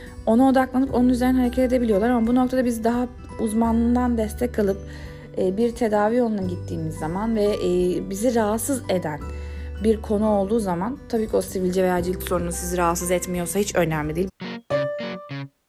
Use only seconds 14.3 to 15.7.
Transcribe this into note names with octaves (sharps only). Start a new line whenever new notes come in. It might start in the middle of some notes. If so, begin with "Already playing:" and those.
F#3 A#3
C#3 D5
F#3 A#3
C#3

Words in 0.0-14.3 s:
ona odaklanıp onun üzerine hareket edebiliyorlar ama bu noktada biz daha uzmanından destek alıp e, bir tedavi yoluna gittiğimiz zaman ve e, bizi rahatsız eden bir konu olduğu zaman tabii ki o sivilce veya cilt sorunu sizi rahatsız etmiyorsa hiç önemli değil.